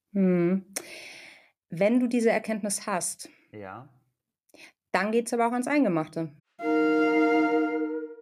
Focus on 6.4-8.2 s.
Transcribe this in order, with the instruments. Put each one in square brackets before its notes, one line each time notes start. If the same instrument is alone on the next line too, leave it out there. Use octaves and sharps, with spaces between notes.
[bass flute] D#4 [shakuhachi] A#4 [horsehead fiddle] F5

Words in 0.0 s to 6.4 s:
Hm. Wenn du diese Erkenntnis hast, ja. Dann geht es aber auch ans Eingemachte.